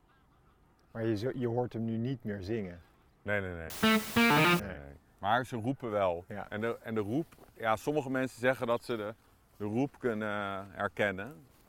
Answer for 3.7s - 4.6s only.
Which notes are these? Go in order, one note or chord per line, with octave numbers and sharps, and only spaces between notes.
A3
A#3
D3
D#3
F3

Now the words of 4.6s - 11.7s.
nee. Maar ze roepen wel. Ja. En, de, en de roep, ja, sommige mensen zeggen dat ze de, de roep kunnen herkennen.